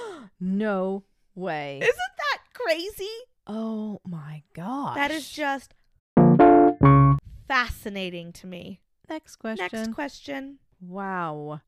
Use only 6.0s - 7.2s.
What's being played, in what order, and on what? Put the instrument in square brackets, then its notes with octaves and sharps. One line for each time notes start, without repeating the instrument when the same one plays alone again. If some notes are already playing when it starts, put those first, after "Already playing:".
[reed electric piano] D3 F3 A#3
D4 F4 A4 F5
C2 C#3 C#6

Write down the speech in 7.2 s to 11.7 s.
fascinating to me. next question. Next question. wow.